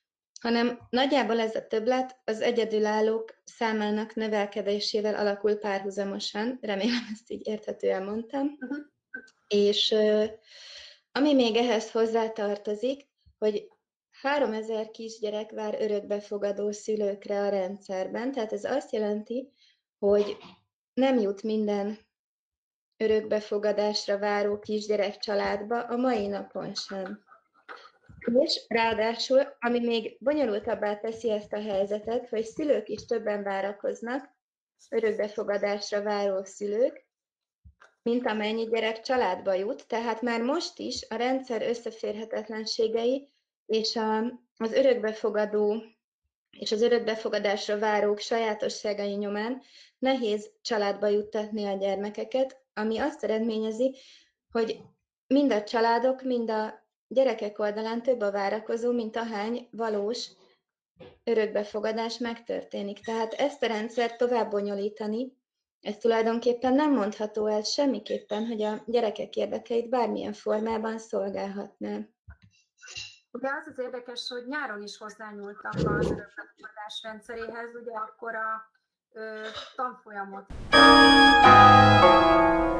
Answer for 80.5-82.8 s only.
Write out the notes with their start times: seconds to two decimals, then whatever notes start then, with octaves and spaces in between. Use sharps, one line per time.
80.73 A#3 C#4 D#4 A#4 D5 G#5 G#6
81.44 G#2 B3 F4 D#5 E5 G5
82.02 F3 E4 C#5